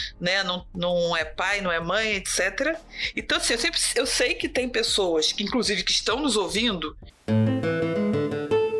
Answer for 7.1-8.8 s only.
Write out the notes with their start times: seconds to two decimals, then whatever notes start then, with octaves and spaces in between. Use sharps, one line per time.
7.28 A2
7.46 C4
7.63 E3
7.82 E3
7.96 G#3
8.13 D3
8.31 D3
8.51 A4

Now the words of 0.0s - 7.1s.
né, não, não é pai, não é mãe, etc. Então, assim, eu, sempre, eu sei que tem pessoas, que inclusive que estão nos ouvindo,